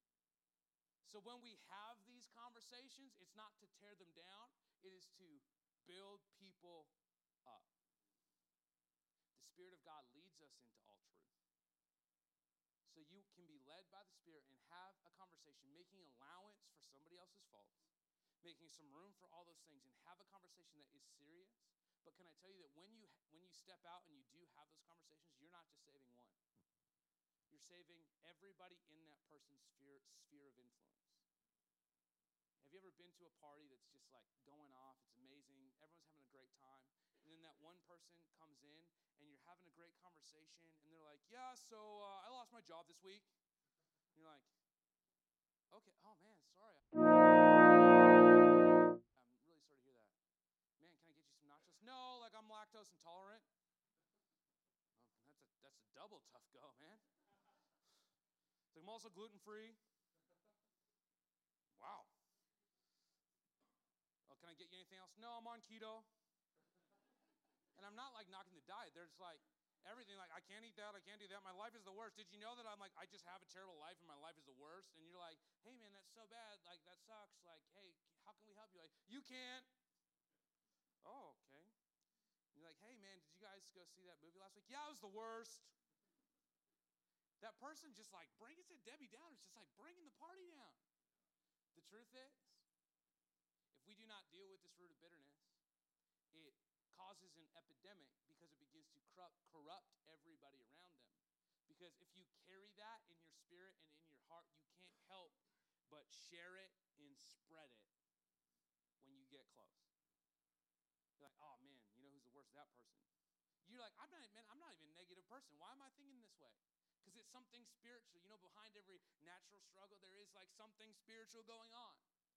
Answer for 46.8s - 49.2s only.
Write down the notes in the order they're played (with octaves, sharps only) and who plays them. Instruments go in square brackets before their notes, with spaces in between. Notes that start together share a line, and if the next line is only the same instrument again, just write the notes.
[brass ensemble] A#2 F3 D#4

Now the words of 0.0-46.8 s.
So when we have these conversations, it's not to tear them down, it is to build people. The Spirit of God leads us into all truth. So you can be led by the Spirit and have a conversation, making allowance for somebody else's faults, making some room for all those things, and have a conversation that is serious. But can I tell you that when you when you step out and you do have those conversations, you're not just saving one. You're saving everybody in that person's sphere, sphere of influence. Have you ever been to a party that's just like going off? It's amazing. Everyone's having a great time. And then that one person comes in and you're having a great conversation and they're like, Yeah, so uh, I lost my job this week. And you're like, Okay, oh man, sorry.